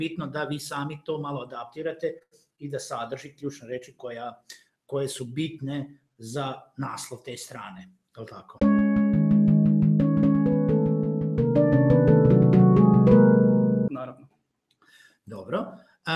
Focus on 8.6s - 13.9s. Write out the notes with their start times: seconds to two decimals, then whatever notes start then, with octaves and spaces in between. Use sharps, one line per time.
8.61 G#3 C#4 C#5
8.79 G#3
8.96 G#3
9.13 D#3
9.31 G#3
9.48 D#3
9.66 G#3
9.82 D#3
10.00 G#3 C#4 C#5
10.17 G#3
10.23 C#4 C#5
10.35 G#3
10.46 B3 B4
10.52 D#3
10.69 D#3 A3 A4
10.86 D#3
11.03 D#3
11.21 D#3
11.38 C3 A#3 A#4
11.55 D#3 D4 D5
11.72 C3 C#4 C#5
11.90 D#3 B3 B4
12.07 D#3 A3 A4
12.25 C3
12.30 F#3 F#4
12.42 C3
12.53 F#3 F#4
12.60 C3
12.76 G#3 G#4
12.94 C3
13.07 B4
13.11 G#3 A#3 A#4